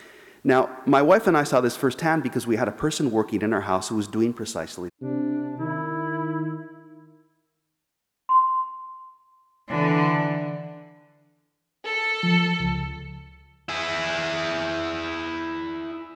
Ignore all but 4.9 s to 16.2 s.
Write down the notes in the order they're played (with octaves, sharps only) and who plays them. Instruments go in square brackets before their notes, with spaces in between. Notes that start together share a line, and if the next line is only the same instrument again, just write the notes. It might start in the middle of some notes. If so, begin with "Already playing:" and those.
[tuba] C3 [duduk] D4
[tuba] D#3 [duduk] E4
[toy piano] C6
[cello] D3 E3
[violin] A4
[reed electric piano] F3
C#2
[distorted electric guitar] E4 G#4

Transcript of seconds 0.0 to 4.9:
Now, my wife and I saw this firsthand because we had a person working in our house who was doing precisely